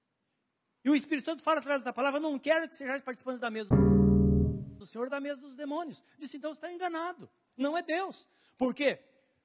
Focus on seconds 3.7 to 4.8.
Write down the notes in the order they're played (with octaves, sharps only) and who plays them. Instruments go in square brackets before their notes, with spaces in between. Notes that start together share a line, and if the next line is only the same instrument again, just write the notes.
[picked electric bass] D#1 D#2 C#3 G3